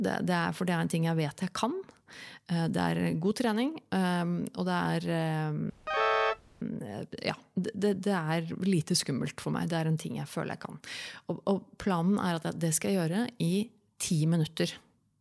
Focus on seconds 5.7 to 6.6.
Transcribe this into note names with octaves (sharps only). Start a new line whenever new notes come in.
A4 C#5 D#5 E5 G5